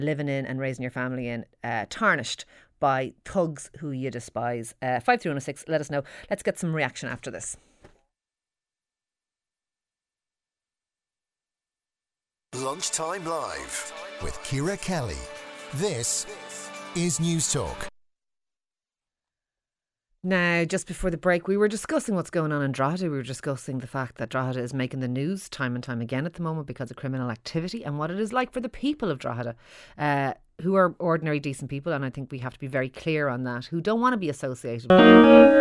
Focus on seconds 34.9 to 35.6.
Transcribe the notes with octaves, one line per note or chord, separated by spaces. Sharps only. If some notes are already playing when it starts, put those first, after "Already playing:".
Already playing: F#3
A#3 D#4
C#4